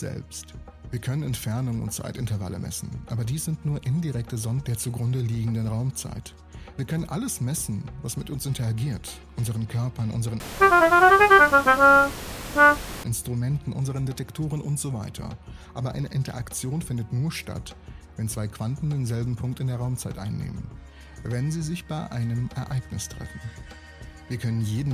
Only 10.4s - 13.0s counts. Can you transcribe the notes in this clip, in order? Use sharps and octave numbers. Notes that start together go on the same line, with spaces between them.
G4
F4
E4
F4
F#4
G4
G#4
G4
D4
C#4
C4
C#4
D4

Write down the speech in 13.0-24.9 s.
Instrumenten, unseren Detektoren und so weiter. Aber eine Interaktion findet nur statt, wenn zwei Quanten denselben Punkt in der Raumzeit einnehmen, wenn sie sich bei einem Ereignis treffen. Wir können jeden